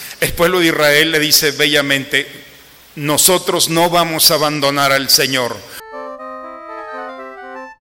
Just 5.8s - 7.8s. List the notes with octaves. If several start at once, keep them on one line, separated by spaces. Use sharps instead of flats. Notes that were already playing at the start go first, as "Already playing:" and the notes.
Already playing: A4
C4 D5
C4 D#5
E4
A4
G#5
G5
C4 F#5
F5
G4 E5
F#5
C4
A5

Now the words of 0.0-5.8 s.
el pueblo de Israel le dice bellamente, nosotros no vamos a abandonar al Señor,